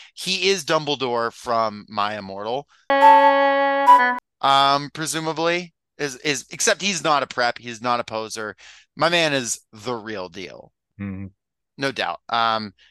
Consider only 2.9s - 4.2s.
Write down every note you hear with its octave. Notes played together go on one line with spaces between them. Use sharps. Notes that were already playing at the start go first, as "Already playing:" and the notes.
Already playing: C#4
A5
C#4 B5
B3